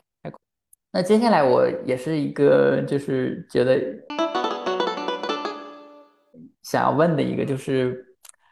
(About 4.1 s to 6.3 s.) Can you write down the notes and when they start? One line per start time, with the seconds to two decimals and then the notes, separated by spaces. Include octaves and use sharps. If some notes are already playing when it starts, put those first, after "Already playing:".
Already playing: D4
4.19 E4
4.35 B3 F#4
4.44 A4
4.51 G#4
4.66 F#3 F#4
4.80 B4
4.87 A4
4.97 D4
5.08 B4
5.23 B4
5.29 D4 A4
5.45 G#4